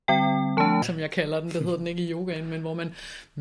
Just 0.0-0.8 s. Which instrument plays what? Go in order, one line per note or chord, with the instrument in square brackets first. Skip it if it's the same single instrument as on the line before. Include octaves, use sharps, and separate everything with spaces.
[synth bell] D3 G3 C4 G5
F3 A3 D4 A5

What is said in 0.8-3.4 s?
som jeg kalder den. Det hedder den ikke i yogaen, men hvor man...